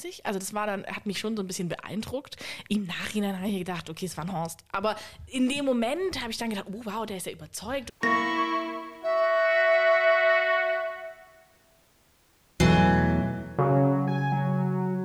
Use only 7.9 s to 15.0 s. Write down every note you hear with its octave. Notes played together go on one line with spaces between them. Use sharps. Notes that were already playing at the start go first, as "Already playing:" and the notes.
A#3 E4 C#6 A#6
F#4 E5
E2 B2 E3 F#3 A3
C#3 F#3
G#5
F#3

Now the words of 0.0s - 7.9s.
sich. Also das war dann, hat mich schon so ein bisschen beeindruckt. Im Nachhinein habe ich gedacht, okay, es war ein Horst. Aber in dem Moment habe ich dann gedacht, oh wow, der ist ja überzeugt